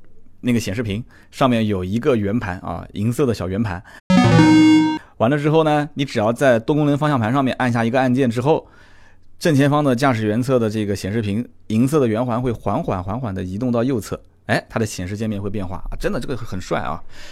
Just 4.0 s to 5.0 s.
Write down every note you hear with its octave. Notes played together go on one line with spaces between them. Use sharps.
F#3
B3
A#2
E3
D#4